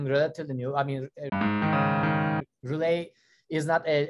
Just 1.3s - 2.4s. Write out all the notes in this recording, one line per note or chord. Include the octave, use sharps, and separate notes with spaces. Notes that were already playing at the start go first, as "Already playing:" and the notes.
G2
G#2
D#3
C#3
D#3